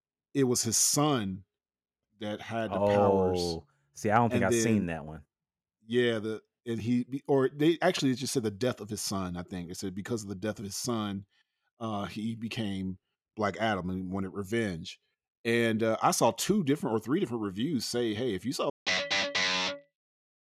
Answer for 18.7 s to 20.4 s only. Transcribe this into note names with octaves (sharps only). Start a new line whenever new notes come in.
F#2
G2
F#2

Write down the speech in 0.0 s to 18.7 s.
it was his son that had the powers Oh, see, I don't think And I've seen that one. yeah, the and he or they actually just said the death of his son. I think it said because of the death of his son, uh, he became Black Adam and wanted revenge. And uh, I saw two different or three different reviews say, "Hey, if you saw